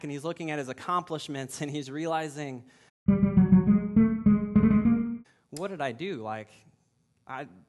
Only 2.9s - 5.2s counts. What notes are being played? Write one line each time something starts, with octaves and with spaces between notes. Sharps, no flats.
G3
G3
F#3
F#3
G#3
A3
G#3
G#3
A3
G#3
A#3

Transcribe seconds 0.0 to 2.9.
and he's looking at his accomplishments and he's realizing,